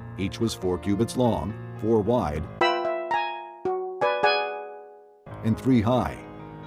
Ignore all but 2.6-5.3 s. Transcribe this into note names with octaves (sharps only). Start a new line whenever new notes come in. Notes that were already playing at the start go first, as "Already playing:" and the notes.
F4 B4 E5 G5 B5 E6
E5
G#5 A#5
F#4
B4 D5 G#5
G#4 D5 F#5 G#5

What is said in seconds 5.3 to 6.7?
and 3 high.